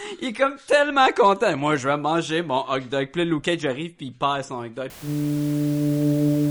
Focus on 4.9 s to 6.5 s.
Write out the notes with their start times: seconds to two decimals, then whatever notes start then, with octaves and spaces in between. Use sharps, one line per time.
5.03 D3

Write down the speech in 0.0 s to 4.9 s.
il est comme tellement content. Moi, je vais manger mon hot dog. Puis là, Luke Cage arrive, puis il perd son hot dog.